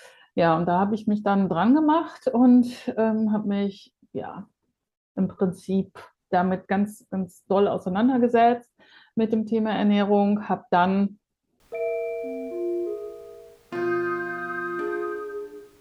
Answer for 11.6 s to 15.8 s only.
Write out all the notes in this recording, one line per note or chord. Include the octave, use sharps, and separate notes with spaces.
A#4 E5 D7
C4
F4
G#4
B2 F3 F4 D#6 G6
D4 G#4